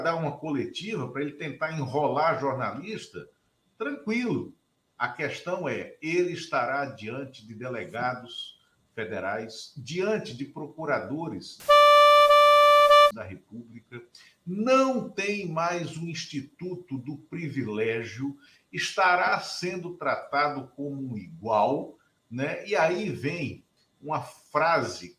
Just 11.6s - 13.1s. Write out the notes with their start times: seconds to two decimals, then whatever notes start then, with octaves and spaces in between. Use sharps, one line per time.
11.69 D5
12.29 D5
12.89 D5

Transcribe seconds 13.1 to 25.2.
da República, não tem mais o instituto do privilégio, estará sendo tratado como um igual, né? E aí vem uma frase